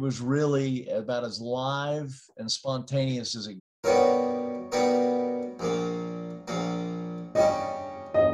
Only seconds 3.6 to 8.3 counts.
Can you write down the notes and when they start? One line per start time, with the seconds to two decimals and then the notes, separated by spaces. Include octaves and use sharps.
3.84 B2 G3 B3 D#4 A#4 C#5
4.72 B2 G3 B3 D#4 A#4
5.59 A#1 A#2 A#3
6.48 A#1 A#2 A#3
7.35 C#3 G3 C#4 D#5
8.14 D#5